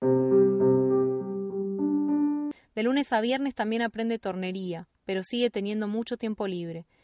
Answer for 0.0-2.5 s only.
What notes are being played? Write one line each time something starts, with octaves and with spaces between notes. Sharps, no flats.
C3
G3
C3
G4
G3
G3
D4
D4